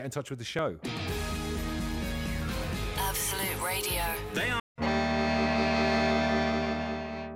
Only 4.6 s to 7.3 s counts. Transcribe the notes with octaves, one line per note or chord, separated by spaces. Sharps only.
D#2 G3 A3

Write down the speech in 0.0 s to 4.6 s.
in touch with the show. Absolute Radio. They